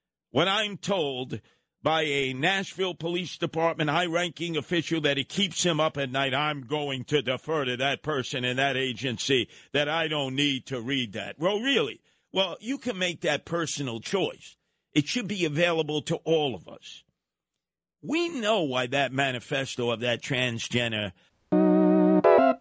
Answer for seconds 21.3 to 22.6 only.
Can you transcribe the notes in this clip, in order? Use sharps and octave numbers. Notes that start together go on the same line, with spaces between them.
F#3 D#4
F#4 G#4 B4 D5 E5
C4 E5 F5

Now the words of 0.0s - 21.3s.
when I'm told by a Nashville Police Department high ranking official that it keeps him up at night. I'm going to defer to that person in that agency that I don't need to read that. Well, really, well, you can make that personal choice. It should be available to all of us. We know why that manifesto of that transgender